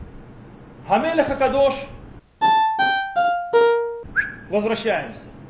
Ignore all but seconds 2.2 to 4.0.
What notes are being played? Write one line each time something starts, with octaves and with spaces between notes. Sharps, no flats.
A5
G5
F5
A#4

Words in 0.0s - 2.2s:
Хамеля Хакадош,